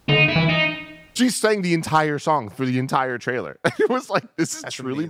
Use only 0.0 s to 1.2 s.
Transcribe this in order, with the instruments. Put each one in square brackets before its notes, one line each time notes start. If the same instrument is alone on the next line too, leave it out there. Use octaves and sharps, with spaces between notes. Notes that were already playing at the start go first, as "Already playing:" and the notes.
[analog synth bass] D3 [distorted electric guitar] D#4
[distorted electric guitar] E4
[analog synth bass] E3
[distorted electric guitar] D#4